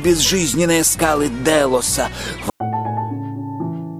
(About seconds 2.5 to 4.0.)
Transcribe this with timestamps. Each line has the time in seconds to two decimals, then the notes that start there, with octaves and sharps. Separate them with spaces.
2.60 A2 F#5
2.73 A5
2.85 A2 G#5
2.97 A5
3.11 C#3
3.36 C#3
3.60 E3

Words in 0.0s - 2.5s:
безжизненные скалы Делоса в